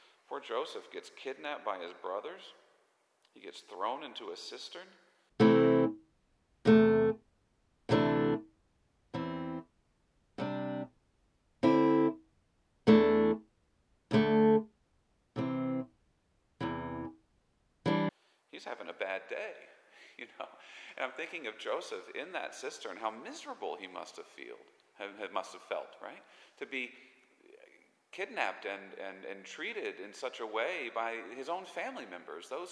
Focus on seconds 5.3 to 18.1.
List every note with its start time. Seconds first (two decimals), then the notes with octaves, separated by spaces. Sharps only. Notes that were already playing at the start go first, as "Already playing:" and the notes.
5.40 C3 E3 A3 C4 E4
6.65 E2 C3 A3
7.89 D2 C3 E3 A3 D4
9.14 E2 E3 C4
10.38 C3 G3 D4
11.63 D3 C4 E4
12.87 E2 E3 A3 D4
14.11 D2 D3 A3
15.36 C3 E3 C4
16.60 E2 C3 E3
17.86 E3 G3 D4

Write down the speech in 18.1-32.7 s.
He's having a bad day, you know. And I'm thinking of Joseph in that cistern, how miserable he must have felt, must have felt, right? To be kidnapped and, and, and treated in such a way by his own family members, those